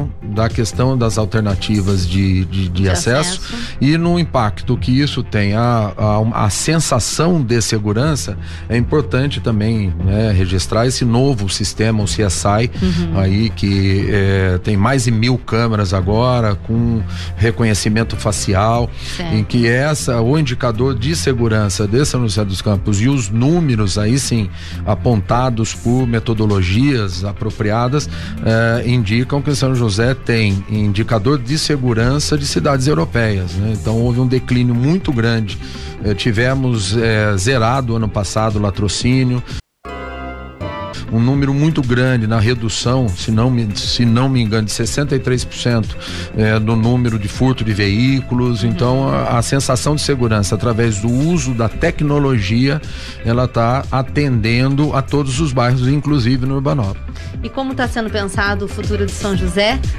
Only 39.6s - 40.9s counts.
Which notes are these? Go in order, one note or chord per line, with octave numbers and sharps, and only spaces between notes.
C2 G#4 B4 C5 F5 C#6
F#2 C3 D#3 A3 D5 B5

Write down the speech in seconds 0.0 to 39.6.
da questão das alternativas de, de, de, de acesso, acesso, e no impacto que isso tem, a, a, a sensação de segurança é importante também né, registrar esse novo sistema, o CSI, uhum. aí que é, tem mais de mil câmeras agora, com reconhecimento facial, certo. em que essa, o indicador de segurança de São José dos Campos e os números aí sim apontados por metodologias apropriadas é, indicam que São José tem indicador de segurança de cidades europeias. Né? Então houve um declínio muito grande. É, tivemos é, zerado ano passado o latrocínio,